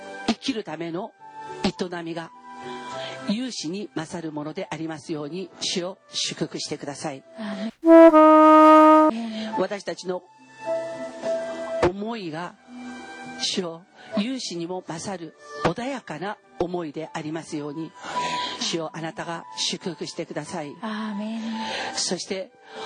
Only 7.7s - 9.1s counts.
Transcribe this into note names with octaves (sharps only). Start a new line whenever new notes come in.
E4
D#4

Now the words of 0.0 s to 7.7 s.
生きるための営みが勇士に勝るものでありますように主を祝福してください。